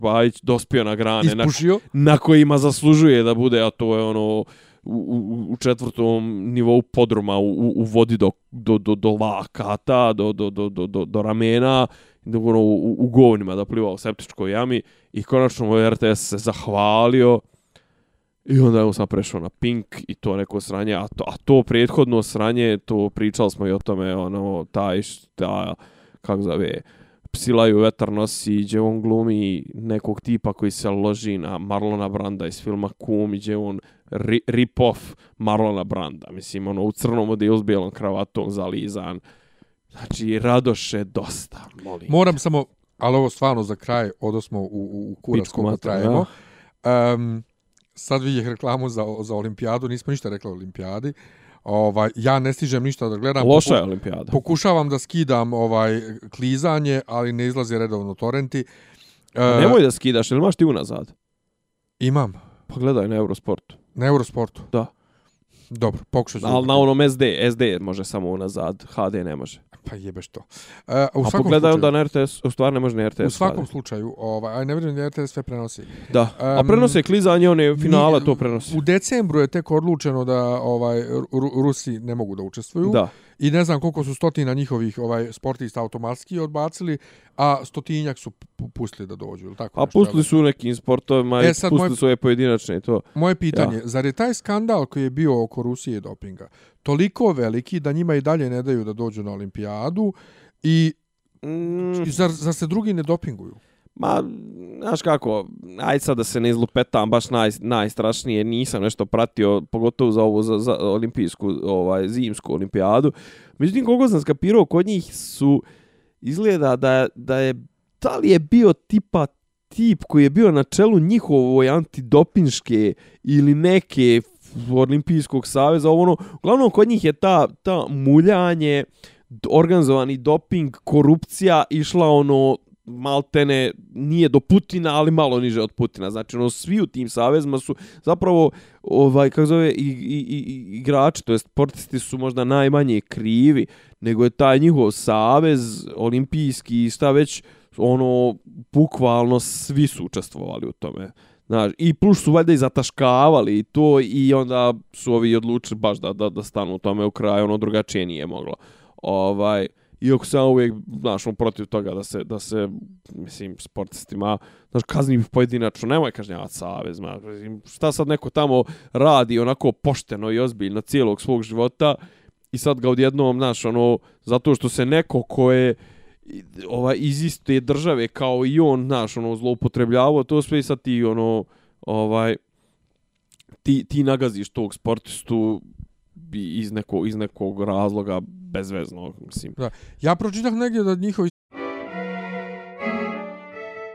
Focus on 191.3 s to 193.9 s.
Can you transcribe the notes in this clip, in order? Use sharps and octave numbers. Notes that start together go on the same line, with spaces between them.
C#4 E4 G4 B4 D5
F#3 A#4 B4 F5
F#3 A3 A#3 G#4 C#5 E5
D4
A4 E5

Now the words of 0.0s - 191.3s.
Bajić dospio na grane na, Ispušio? na kojima zaslužuje da bude, a to je ono u, u, u četvrtom nivou podruma u, u, u vodi do, do, do, do lakata, do, do, do, do, do, do ramena, do, ono, u, u govnima da pliva u septičkoj jami i konačno mu RTS se zahvalio i onda je on sam prešao na Pink i to neko sranje, a to, a to prethodno sranje, to pričali smo i o tome, ono, taj, ta, kako zove, psilaju vetar nosi, gdje on glumi nekog tipa koji se loži na Marlona Branda iz filma Kum, gdje on ri, rip-off Marlona Branda. Mislim, ono, u crnom modelu s bijelom kravatom zalizan. Znači, Radoše, dosta, molim. Moram samo, ali ovo stvarno za kraj, odosmo u, u, u kurac koliko trajemo. Um, sad vidjeh reklamu za, za olimpijadu, nismo ništa rekli o olimpijadi. Ovaj, ja ne stižem ništa da gledam. Loša je olimpijada. Pokušavam da skidam ovaj klizanje, ali ne izlaze redovno torrenti. E, Nemoj da skidaš, ili imaš ti unazad? Imam. Pa gledaj na Eurosportu. Na Eurosportu. Da. Dobro, pokušat ću. Ali na onom SD, SD može samo unazad, HD ne može. Pa jebeš to. E, u A svakom pogledaj slučaju, onda na RTS, u stvari ne može na RTS. u svakom HD. slučaju, ovaj, aj ne vjerujem da RTS sve prenosi. Da. A Em, prenose klizanje, one finale Ni- to prenose. U decembru je tek odlučeno da ovaj Ru- Rusi ne mogu da učestvuju. Da. I ne znam koliko su stotina njihovih ovaj sportista automatski odbacili, a stotinjak su pu- pustili da dođu, ili tako A nešto, pustili su u nekim sportovima E, i pustili moj- su ove pojedinačne i to. Moje pitanje, ja. zar je taj skandal koji je bio oko Rusije i dopinga toliko veliki da njima i dalje ne daju da dođu na olimpijadu i Mm, zar, zar se drugi ne dopinguju? Ma, znaš kako, aj sad da se ne izlupetam, baš naj, najstrašnije, nisam nešto pratio, pogotovo za ovu za, za olimpijsku, ovaj, zimsku olimpijadu. Međutim, koliko sam skapirao, kod njih su, izgleda da, da je, da li je bio tipa tip koji je bio na čelu njihovoj antidopinške ili neke olimpijskog saveza, ovo ono, uglavnom kod njih je ta, ta muljanje, organizovani doping, korupcija išla ono maltene nije do Putina, ali malo niže od Putina. Znači, ono, svi u tim savezima su zapravo, ovaj, kako zove, i, i, i, igrači, to jest sportisti su možda najmanje krivi, nego je taj njihov savez, olimpijski i šta već, ono, bukvalno svi su učestvovali u tome. Znaš, i plus su valjda i zataškavali i to i onda su ovi odlučili baš da, da, da stanu u tome u kraju, ono drugačije nije moglo. Ovaj, iako sam uvijek, znaš, on protiv toga da se, da se, mislim, sportistima, znaš, kazni pojedinačno, nemoj kažnjavati savez, znaš, mislim, šta sad neko tamo radi onako pošteno i ozbiljno cijelog svog života i sad ga odjednom, znaš, ono, zato što se neko ko je ova, ovaj, iz iste države kao i on, znaš, ono, zloupotrebljavao to sve i sad ti, ono, ovaj, ti, ti nagaziš tog sportistu iz nekog, iz nekog razloga bezvezno, mislim. Ja pročitah negdje da njihovi